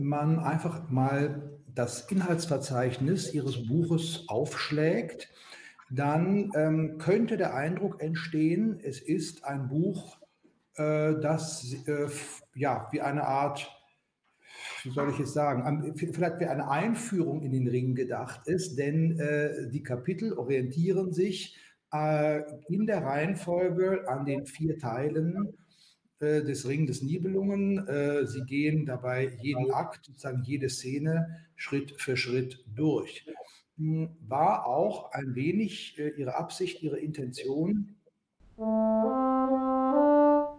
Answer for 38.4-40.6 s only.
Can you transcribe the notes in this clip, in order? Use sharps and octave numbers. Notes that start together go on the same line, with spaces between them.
A3
C4
C4
D4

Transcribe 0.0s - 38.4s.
man einfach mal das Inhaltsverzeichnis Ihres Buches aufschlägt, dann ähm, könnte der Eindruck entstehen, es ist ein Buch, äh, das äh, ja wie eine Art, wie soll ich es sagen, vielleicht wie eine Einführung in den Ring gedacht ist, denn äh, die Kapitel orientieren sich äh, in der Reihenfolge an den vier Teilen äh, des Ring des Nibelungen. Äh, sie gehen dabei jeden Akt, sozusagen jede Szene Schritt für Schritt durch. Hm, war auch ein wenig äh, Ihre Absicht, Ihre Intention,